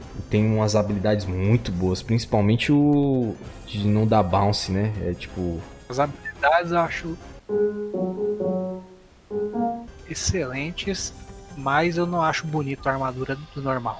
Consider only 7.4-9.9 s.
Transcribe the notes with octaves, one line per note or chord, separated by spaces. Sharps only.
G#3
F#3
G#3
F#3
G#3
A#3